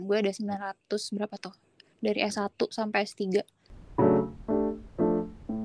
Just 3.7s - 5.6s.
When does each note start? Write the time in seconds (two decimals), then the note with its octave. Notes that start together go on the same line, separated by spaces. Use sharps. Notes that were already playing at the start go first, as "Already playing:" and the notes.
3.98 C#3 F#3 A3 D4
4.48 A3 D4 G4
4.99 F3 A3 D4
5.49 A2